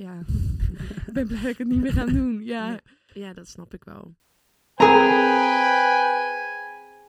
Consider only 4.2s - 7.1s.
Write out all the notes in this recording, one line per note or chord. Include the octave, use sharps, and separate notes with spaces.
C4 G#4 A#4 B4 G5 G#5 A#5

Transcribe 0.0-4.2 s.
Ja, ik ben blij dat ik het niet meer gaan doen. Ja. Ja. Ja, dat snap ik wel.